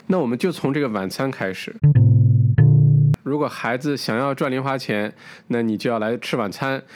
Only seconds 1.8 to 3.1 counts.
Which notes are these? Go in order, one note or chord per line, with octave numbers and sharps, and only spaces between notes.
D3
A2 C3
A#2 D3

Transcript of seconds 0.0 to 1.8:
那我们就从这个晚餐开始。